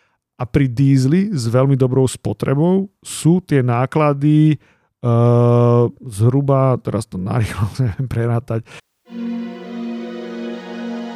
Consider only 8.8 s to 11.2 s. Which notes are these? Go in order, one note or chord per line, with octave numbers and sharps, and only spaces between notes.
F#3 A#3 F4 B4
D#5
F#5
G#5
A#5
B5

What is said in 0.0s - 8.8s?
a pri dízli s veľmi dobrou spotrebou sú tie náklady uh, zhruba, teraz to narýchlo neviem prerátať,